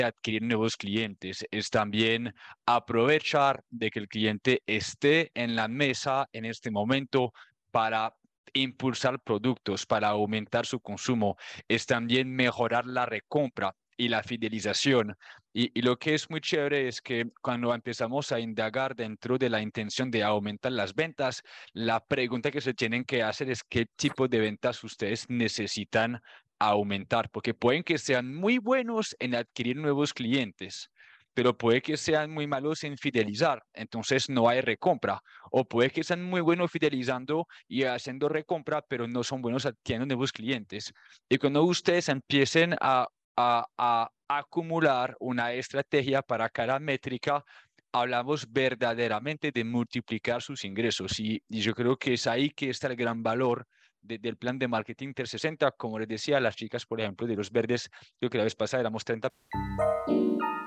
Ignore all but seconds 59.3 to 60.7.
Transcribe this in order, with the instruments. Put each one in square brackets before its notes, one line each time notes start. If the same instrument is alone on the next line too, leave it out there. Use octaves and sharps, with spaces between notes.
[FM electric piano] C2 G2 A5 B6
A#4 D#5 E5 F#5 C6
F#3 G#3 A#3 D4 D#4
A5 A#5 D#6 F6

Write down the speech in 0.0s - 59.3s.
adquirir nuevos clientes, es también aprovechar de que el cliente esté en la mesa en este momento para impulsar productos, para aumentar su consumo, es también mejorar la recompra y la fidelización. Y, lo que es muy chévere es que cuando empezamos a indagar dentro de la intención de aumentar las ventas, la pregunta que se tienen que hacer es qué tipo de ventas ustedes necesitan aumentar, porque pueden que sean muy buenos en adquirir nuevos clientes, pero puede que sean muy malos en fidelizar, entonces no hay recompra, o puede que sean muy buenos fidelizando y haciendo recompra, pero no son buenos adquiriendo nuevos clientes. Y cuando ustedes empiecen a, a, acumular una estrategia para cada métrica, hablamos verdaderamente de multiplicar sus ingresos y, yo creo que es ahí que está el gran valor de, del plan de marketing 360. Como les decía, las chicas, por ejemplo, de los verdes, creo que la vez pasada éramos 30